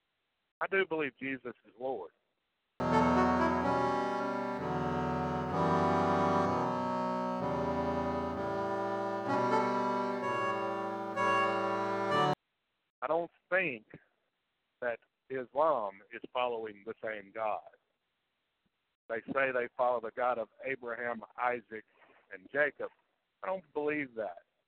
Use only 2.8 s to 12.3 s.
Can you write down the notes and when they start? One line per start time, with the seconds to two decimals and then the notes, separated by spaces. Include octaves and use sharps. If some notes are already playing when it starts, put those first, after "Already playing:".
Already playing: E2 B2 F#3
2.92 A4
3.16 F#4
3.39 E4
3.63 B2 G3 C#4
4.57 E2 D3 F#3
5.51 F#2 E3 G3 B3
6.45 B2 F#3
7.39 E2 C#3 G3
8.34 A2 G3
9.27 B2 C#4
9.31 G3
9.51 A4
10.22 A2 G3 C#5
11.16 A2 G3 C#5
12.10 D3 F#3 D5